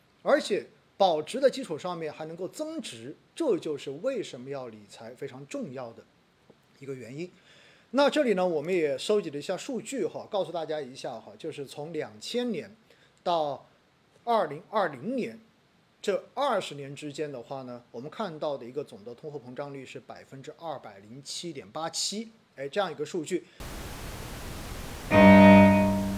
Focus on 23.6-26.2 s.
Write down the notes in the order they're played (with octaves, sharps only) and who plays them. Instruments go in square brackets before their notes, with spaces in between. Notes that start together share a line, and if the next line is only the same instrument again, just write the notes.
[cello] G2 D#4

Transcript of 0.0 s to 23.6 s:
而且保值的基础上面还能够增值，这就是为什么要理财非常重要的一个原因。那这里呢，我们也收集了一下数据哈，告诉大家一下哈，就是从两千年到二零二零年这二十年之间的话呢，我们看到的一个总的通货膨胀率是百分之二百零七点八七，哎，这样一个数据。